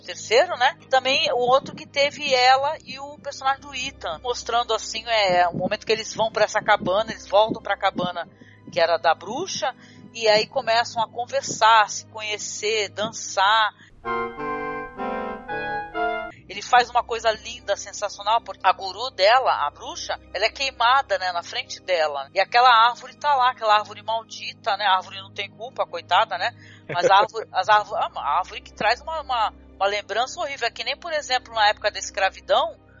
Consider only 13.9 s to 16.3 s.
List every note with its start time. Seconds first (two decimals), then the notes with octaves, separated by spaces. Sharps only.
14.05 A#2 F#4 A#4 F5 G5 C6
14.38 D3 B3 G5 C6
14.98 G3 A3 B3 C4
15.48 A2 D3 B4 G#5
15.94 A3 E4 A4 F5